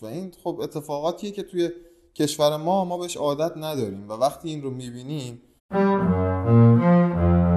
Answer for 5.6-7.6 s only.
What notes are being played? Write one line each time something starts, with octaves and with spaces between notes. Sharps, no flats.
G3
F#2
A#2
F3
F2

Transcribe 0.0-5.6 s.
و این خب اتفاقاتیه که توی کشور ما ما بهش عادت نداریم و وقتی این رو می‌بینیم